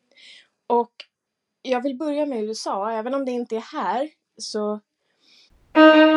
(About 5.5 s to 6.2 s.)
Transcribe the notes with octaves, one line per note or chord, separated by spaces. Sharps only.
D#4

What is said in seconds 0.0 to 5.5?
Och jag vill börja med USA, även om det inte är här så